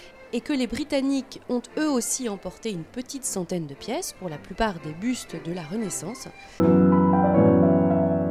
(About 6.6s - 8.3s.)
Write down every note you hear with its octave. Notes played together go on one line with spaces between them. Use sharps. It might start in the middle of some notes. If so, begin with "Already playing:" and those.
Already playing: F#2 E3 B3 E4 E6
B5
G5
D5
F#2 E3 B3 E4 C#5
E5
E5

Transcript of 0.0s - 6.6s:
et que les Britanniques ont eux aussi emporté une petite centaine de pièces, pour la plupart des bustes de la Renaissance,